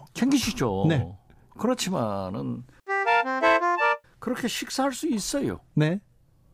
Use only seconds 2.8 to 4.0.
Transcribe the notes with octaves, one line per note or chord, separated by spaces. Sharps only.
G4
A#4 F5 A5
C4
E4 A4 C5 E5
F4
A#4 D5 A5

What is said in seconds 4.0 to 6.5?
그렇게 식사할 수 있어요. 네.